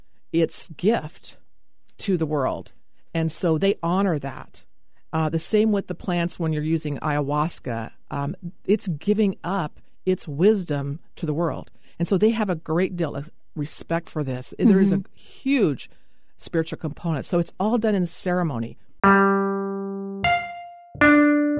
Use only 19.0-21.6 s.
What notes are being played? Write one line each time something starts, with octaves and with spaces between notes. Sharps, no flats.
G3
F5
D4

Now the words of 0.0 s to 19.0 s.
its gift to the world. And so they honor that. Uh, the same with the plants when you're using ayahuasca. Um, it's giving up its wisdom to the world. And so they have a great deal of respect for this. There is a Mhm. huge spiritual component. So it's all done in ceremony